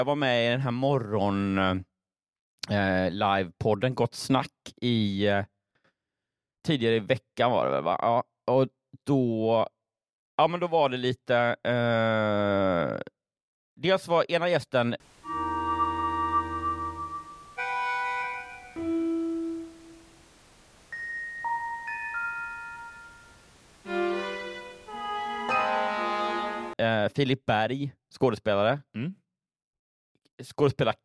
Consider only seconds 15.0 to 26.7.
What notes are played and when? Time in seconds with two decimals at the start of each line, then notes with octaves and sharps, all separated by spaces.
15.25 E2 D#3 D#4 E4 A#5 D6
17.58 B4 F#5 G5
18.76 E4
20.92 A#6
21.44 A#5
21.87 A6 D#7
22.14 F6
23.85 G3 F4
24.15 B4
24.88 A#3 G#4 B5
25.49 G#3 C4 A5 D#6 D#7
25.89 A#3 F4 D#5